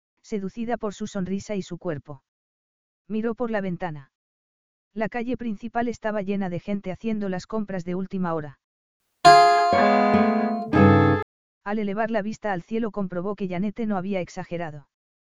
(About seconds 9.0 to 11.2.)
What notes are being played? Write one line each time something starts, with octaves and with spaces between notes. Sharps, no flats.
F4 G#4
G#3 B3 C#5
A3
G2 C#3 D#4 G#4 A4